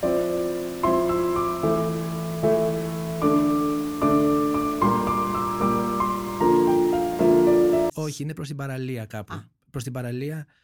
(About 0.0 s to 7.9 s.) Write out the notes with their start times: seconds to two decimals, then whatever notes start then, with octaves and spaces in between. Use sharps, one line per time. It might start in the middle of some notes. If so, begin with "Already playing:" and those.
0.03 F3 C4 E4 D5
0.83 F3 C4 E4 C6
1.09 E6
1.36 D6
1.63 E3 A3 E4
2.43 E3 A3 E4
3.22 D3 A3 D4 D6
4.01 D3 A3 D4 D6
4.54 D6
4.81 A#2 G3 A#3 C6
5.07 D6
5.35 E6
5.60 A#2 G3 A#3 D6
6.00 C6
6.40 D3 F3 A#3 F4 A#5
6.67 G5
6.93 F5
7.19 D3 F3 A#3 F4 E5
7.47 D5
7.73 E5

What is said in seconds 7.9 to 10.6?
Όχι, είναι προς την παραλία κάπου. Προς την παραλία,